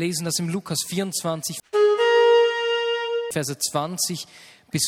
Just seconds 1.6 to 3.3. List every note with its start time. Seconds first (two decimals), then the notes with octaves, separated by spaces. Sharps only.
1.73 G#4
1.98 A#4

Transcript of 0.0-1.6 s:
lesen das im Lukas 24,